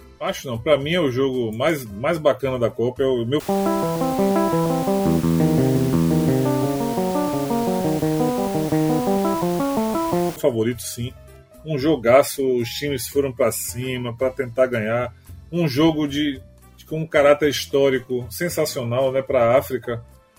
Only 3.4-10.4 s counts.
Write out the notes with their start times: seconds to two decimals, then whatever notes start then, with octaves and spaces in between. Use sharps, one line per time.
3.48 G3
3.66 E4
3.82 E3
4.01 C4
4.18 G3
4.36 E4
4.53 E3
4.70 C4
4.87 G3
5.06 E2
5.23 E2
5.40 D#3
5.58 C3
5.75 E2
5.93 E2
6.11 D#3
6.28 C3
6.45 D4
6.63 C#3
6.80 A#3
6.97 F#3
7.15 D4
7.33 C#3
7.50 A#3
7.67 F#3
7.84 D#3
8.02 D#3
8.20 B3
8.38 G3
8.55 D#3
8.72 D#3
8.89 B3
9.07 G3
9.25 E4
9.42 F3
9.60 C#4
9.77 A3
9.95 E4
10.13 F3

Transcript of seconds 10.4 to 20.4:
favorito sim. Um jogaço, os times foram para cima para tentar ganhar. Um jogo de, com um caráter histórico sensacional né, para a África.